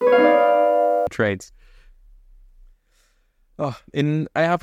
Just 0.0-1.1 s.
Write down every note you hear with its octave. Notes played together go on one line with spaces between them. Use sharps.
B4
C#5
F5
D#4
D5